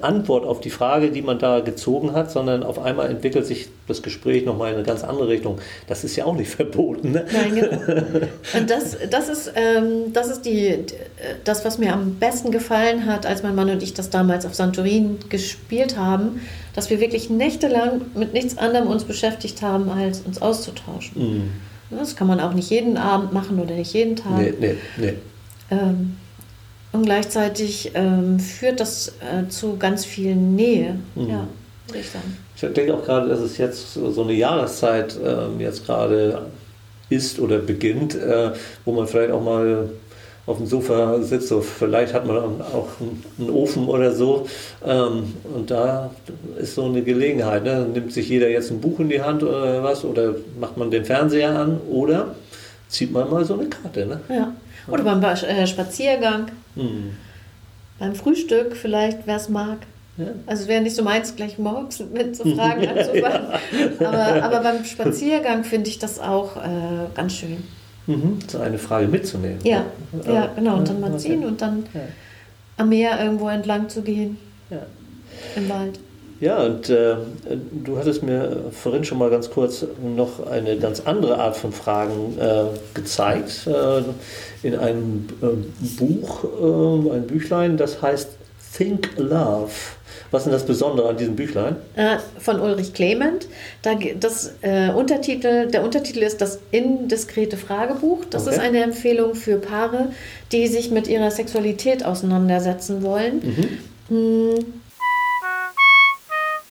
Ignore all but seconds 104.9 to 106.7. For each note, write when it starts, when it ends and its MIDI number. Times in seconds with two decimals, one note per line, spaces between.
105.01 105.38 83
105.43 105.66 66
105.78 106.10 85
106.31 106.56 75